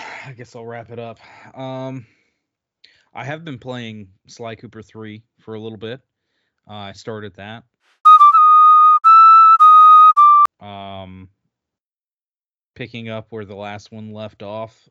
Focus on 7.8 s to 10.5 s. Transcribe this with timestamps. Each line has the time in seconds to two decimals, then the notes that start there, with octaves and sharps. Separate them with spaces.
8.05 D#6
8.19 D6
8.33 E6
8.37 D#6
9.04 E6
9.60 D#6
10.17 D6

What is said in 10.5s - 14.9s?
Um, picking up where the last one left off.